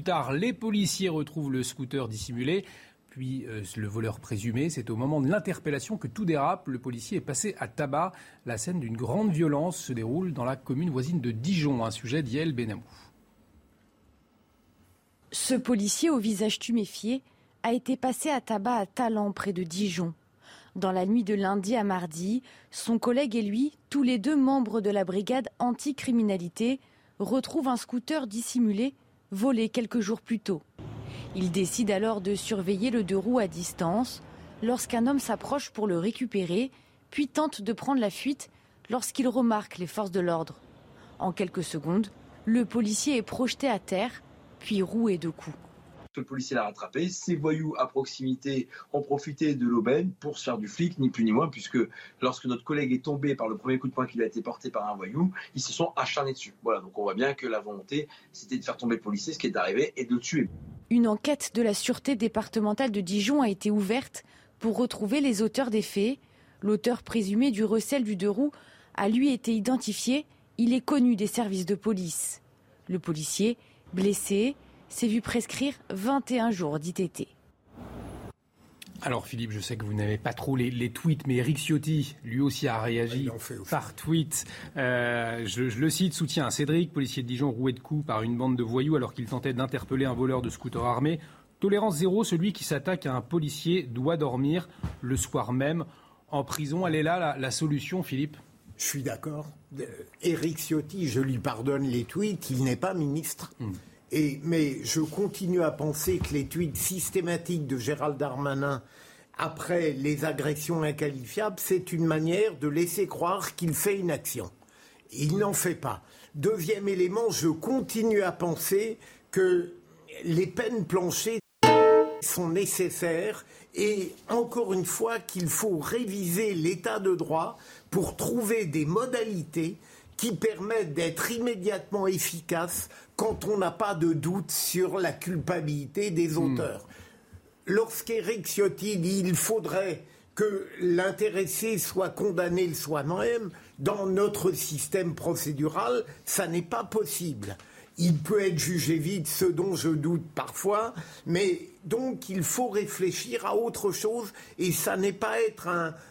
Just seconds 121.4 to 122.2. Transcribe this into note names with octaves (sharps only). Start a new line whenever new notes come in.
D#4 A4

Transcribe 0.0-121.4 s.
tard, les policiers retrouvent le scooter dissimulé puis euh, le voleur présumé. C'est au moment de l'interpellation que tout dérape. Le policier est passé à tabac. La scène d'une grande violence se déroule dans la commune voisine de Dijon, un sujet d'Yel Benamou. Ce policier au visage tuméfié a été passé à tabac à Talent, près de Dijon. Dans la nuit de lundi à mardi, son collègue et lui, tous les deux membres de la brigade anticriminalité, retrouvent un scooter dissimulé volé quelques jours plus tôt. Il décide alors de surveiller le deux roues à distance lorsqu'un homme s'approche pour le récupérer, puis tente de prendre la fuite lorsqu'il remarque les forces de l'ordre. En quelques secondes, le policier est projeté à terre, puis roué de coups le policier l'a rattrapé. Ces voyous à proximité ont profité de l'aubaine pour se faire du flic, ni plus ni moins, puisque lorsque notre collègue est tombé par le premier coup de poing qui lui a été porté par un voyou, ils se sont acharnés dessus. Voilà, donc on voit bien que la volonté, c'était de faire tomber le policier, ce qui est arrivé, et de le tuer. Une enquête de la sûreté départementale de Dijon a été ouverte pour retrouver les auteurs des faits. L'auteur présumé du recel du deux roues a lui été identifié. Il est connu des services de police. Le policier, blessé, s'est vu prescrire 21 jours d'ITT. Alors Philippe, je sais que vous n'avez pas trop les, tweets, mais Eric Ciotti, lui aussi a réagi par tweet. Euh, je, le cite, soutien à Cédric, policier de Dijon, roué de coups par une bande de voyous alors qu'il tentait d'interpeller un voleur de scooter armé. Tolérance zéro, celui qui s'attaque à un policier doit dormir le soir même en prison. Elle est là la, la solution, Philippe? Je suis d'accord. Eric euh, Ciotti, je lui pardonne les tweets, il n'est pas ministre. Mais je continue à penser que les tweets systématiques de Gérald Darmanin après les agressions inqualifiables, c'est une manière de laisser croire qu'il fait une action. Il n'en fait pas. Deuxième élément, je continue à penser que les peines planchées